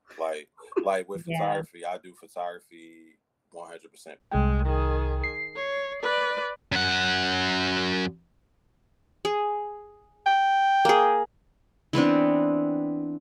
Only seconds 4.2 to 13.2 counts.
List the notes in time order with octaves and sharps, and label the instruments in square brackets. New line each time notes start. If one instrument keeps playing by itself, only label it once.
[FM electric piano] C2 G5 [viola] G#3
[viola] D#3 G#4
[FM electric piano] C7
[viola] C#5
B4 D5
[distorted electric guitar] F#2 F#5
[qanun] G#4
[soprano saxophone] G5
[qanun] A#3 G#4
E3 B3 C4 D4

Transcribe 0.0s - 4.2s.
Like, like with yeah. photography, I do photography 100%